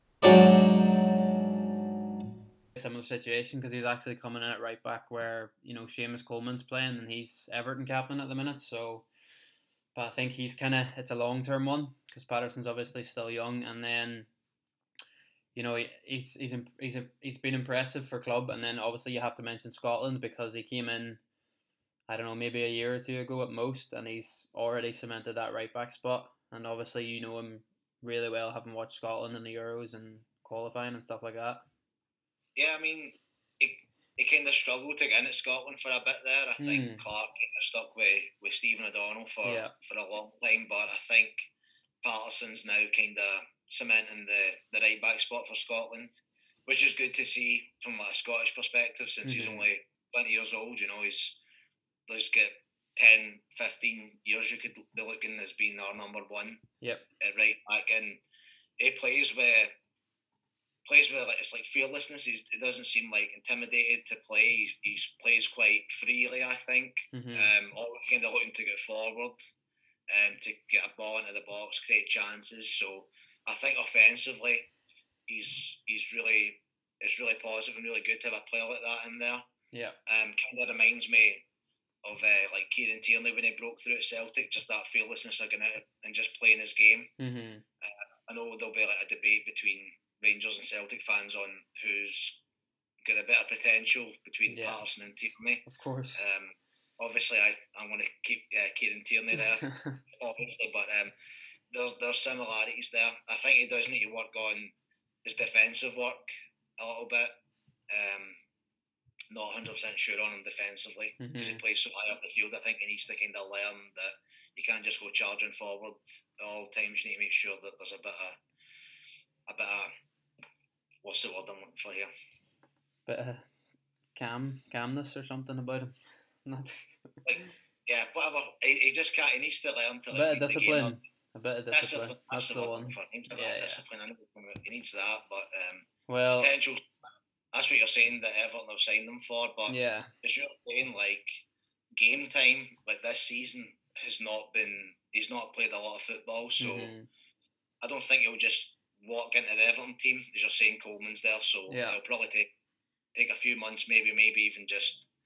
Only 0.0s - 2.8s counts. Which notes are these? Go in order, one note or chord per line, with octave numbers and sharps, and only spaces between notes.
G#2 F#3 D4 C#5 G5 D6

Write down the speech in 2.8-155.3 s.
similar situation because he's actually coming in at right back where you know Seamus Coleman's playing and he's Everton captain at the minute. So, but I think he's kind of it's a long term one because Patterson's obviously still young, and then you know, he's he's he's he's been impressive for club, and then obviously you have to mention Scotland because he came in, I don't know, maybe a year or two ago at most, and he's already cemented that right back spot. And obviously you know him really well, having watched Scotland in the Euros and qualifying and stuff like that. Yeah, I mean, he, he kind of struggled to get into Scotland for a bit there. I think mm. Clarke kind of stuck with, with Stephen O'Donnell for yeah. for a long time, but I think Patterson's now kind of cementing the, the right back spot for Scotland, which is good to see from a Scottish perspective since mm-hmm. he's only 20 years old. You know, he's he's got 10, 15 years you could be looking as being our number one. Yep. At right back, and he plays where plays with like it's like fearlessness. He's, he doesn't seem like intimidated to play. He, he plays quite freely. I think. Mm-hmm. Um, always kind of looking to get forward, um, to get a ball into the box, create chances. So I think offensively, he's he's really it's really positive and really good to have a player like that in there. Yeah. Um, kind of reminds me of uh, like Kieran Tierney when he broke through at Celtic, just that fearlessness of going out and just playing his game. Mm-hmm. Uh, I know there'll be like a debate between Rangers and Celtic fans on who's got a better potential between Yeah. Patterson and Tierney. Of course. Um, obviously, I, I want to keep uh, Kieran Tierney there, obviously, but um, there's there's similarities there. I think he does need to work on his defensive work a little bit. Um, not 100% sure on him defensively because he Mhm. plays so high up the field. I think he needs to kind of learn that you can't just go charging forward at all times. You need to make sure that there's a bit of a bit of what's the word I'm looking for here? Bit of calm, calmness or something about him. Not Yeah, whatever. He, he just can't. He needs to learn to a like, bit of read the game discipline. A bit of discipline. Discipline. That's the the one. for. He needs Yeah, yeah. discipline. I know he needs that, but um, Well, potential. That's what you're saying that Everton have signed them for, but yeah. as you're saying, like game time, like this season has not been. He's not played a lot of football, so Mhm. I don't think he'll just walk into the Everton team. As you're saying, Coleman's there, so Yeah. it'll probably take take a few months, maybe, maybe even just